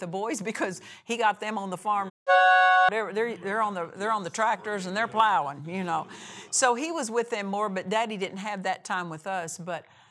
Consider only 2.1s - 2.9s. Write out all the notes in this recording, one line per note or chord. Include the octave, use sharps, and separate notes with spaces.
C#5 F#5